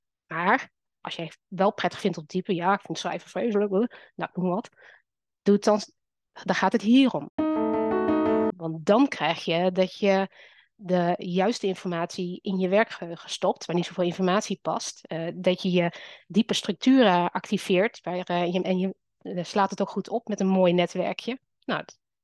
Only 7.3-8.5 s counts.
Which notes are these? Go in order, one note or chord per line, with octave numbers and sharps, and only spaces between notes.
D#4
A3
A3
F#4
D#4
A3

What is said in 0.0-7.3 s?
Maar als jij wel prettig vindt om te typen, ja, ik vind schrijven vreselijk, nou, noem wat. Doe het dan, dan gaat het hierom.